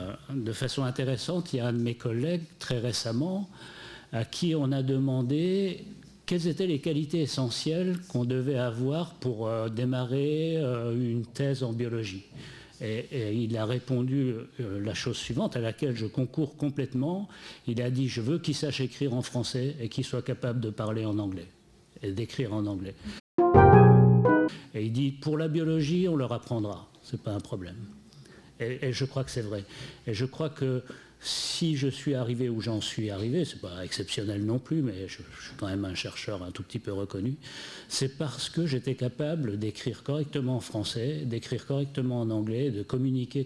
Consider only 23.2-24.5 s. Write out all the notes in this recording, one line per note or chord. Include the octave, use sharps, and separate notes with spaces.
F4
F1 G#2 C3 G4 A#4 G5
B2 F#3 G#4 G#5
D#4 B4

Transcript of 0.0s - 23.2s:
de façon intéressante, il y a un de mes collègues, très récemment, à qui on a demandé quelles étaient les qualités essentielles qu'on devait avoir pour euh, démarrer euh, une thèse en biologie et, il a répondu euh, la chose suivante à laquelle je concours complètement. Il a dit je veux qu'il sache écrire en français et qu'il soit capable de parler en anglais et d'écrire en anglais.